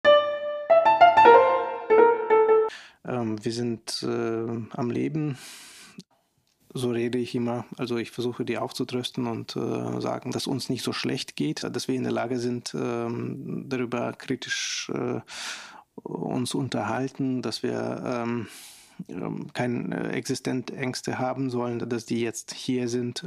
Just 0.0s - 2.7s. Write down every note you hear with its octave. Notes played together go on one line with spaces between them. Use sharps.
D5
E5
A5
F5
A5
A#4
C5
A4
A#4
A4
A4